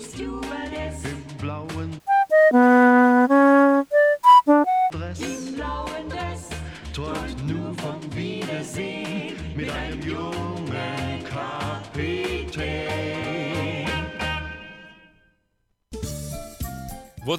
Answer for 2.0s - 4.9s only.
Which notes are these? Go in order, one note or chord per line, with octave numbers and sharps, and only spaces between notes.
G5
D#5
B3
C#4
D5
B5
D4
F#5